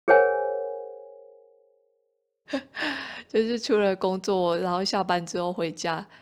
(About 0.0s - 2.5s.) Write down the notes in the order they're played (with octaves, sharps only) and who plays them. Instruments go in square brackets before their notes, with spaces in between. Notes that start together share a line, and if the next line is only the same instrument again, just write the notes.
[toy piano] G#4 A#4 C5 C#5 F#5 G#5